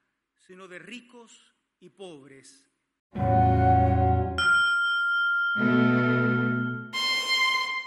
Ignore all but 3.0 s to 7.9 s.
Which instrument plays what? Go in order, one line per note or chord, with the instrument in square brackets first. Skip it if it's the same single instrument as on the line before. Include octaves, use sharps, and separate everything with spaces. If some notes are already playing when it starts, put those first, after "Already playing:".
[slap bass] E2 A2 A3 [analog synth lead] F#3 [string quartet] G3 C#4 F4 [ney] F#5
[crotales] F6
[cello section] B2 A3
[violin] C6